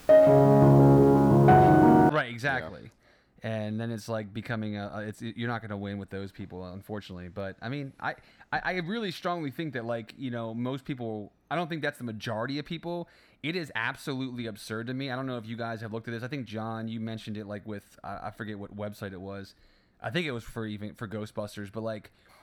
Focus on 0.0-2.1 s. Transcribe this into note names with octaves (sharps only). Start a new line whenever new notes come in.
C#4 D#5
C#3
G#3
C#2
C#4
C#3
G#3
C#2
F#2 F#5
D#3
A#3